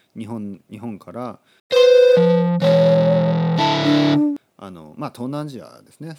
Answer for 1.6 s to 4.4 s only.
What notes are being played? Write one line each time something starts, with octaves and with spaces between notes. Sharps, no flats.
B4 C5 C6
F3
E3 G#3 C#5
D3 E4 A5
D4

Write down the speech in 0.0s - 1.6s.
日本日本から